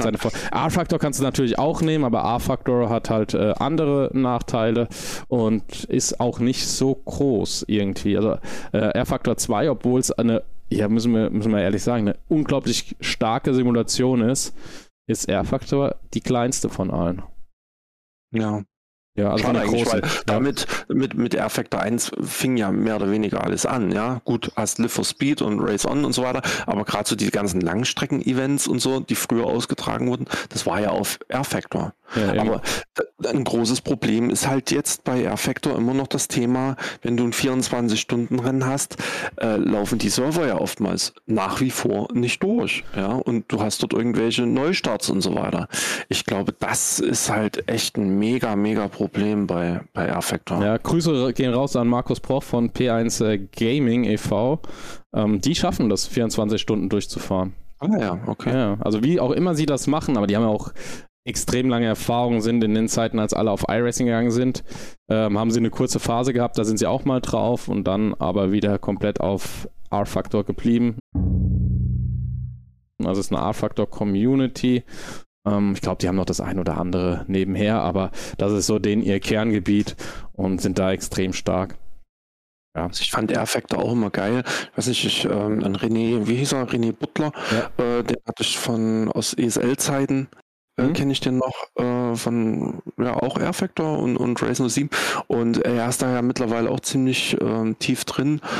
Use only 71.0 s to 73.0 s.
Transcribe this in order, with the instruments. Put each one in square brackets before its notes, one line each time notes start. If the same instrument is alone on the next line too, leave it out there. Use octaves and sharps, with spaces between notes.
[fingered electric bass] E1 B1 F#2 C#4